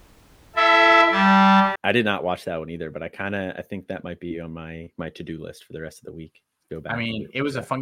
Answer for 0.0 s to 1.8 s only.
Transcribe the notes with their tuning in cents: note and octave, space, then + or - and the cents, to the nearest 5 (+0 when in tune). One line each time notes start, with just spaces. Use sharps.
E4 +30 A4 +0 E5 +0
G3 -15 A5 +0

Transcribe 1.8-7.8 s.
i did not watch that one either but i kind of i think that might be on my my to-do list for the rest of the week go back i mean it was a fun